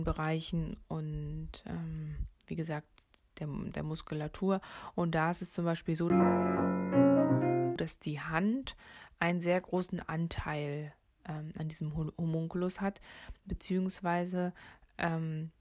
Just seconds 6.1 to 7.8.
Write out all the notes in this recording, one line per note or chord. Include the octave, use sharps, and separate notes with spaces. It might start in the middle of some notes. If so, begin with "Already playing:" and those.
Already playing: F#2 F4
F#1
F#1
C3 C#4
D#4
C3
F4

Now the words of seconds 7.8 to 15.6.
dass die Hand einen sehr großen Anteil ähm, an diesem Homunculus hat, beziehungsweise ähm,